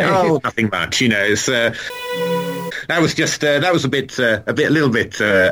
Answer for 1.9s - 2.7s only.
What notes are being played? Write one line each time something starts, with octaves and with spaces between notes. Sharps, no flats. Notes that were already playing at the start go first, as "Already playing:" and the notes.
Already playing: B4
C#3 F3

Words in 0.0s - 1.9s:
say, "Oh, nothing much." You know, uh,